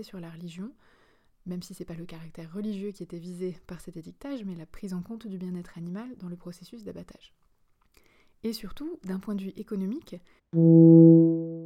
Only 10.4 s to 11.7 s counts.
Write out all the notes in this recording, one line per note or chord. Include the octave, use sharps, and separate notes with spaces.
E3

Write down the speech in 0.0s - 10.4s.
sur la religion, même si ce n'est pas le caractère religieux qui était visé par cet étiquetage, mais la prise en compte du bien-être animal dans le processus d'abattage. Et surtout, d'un point de vue économique,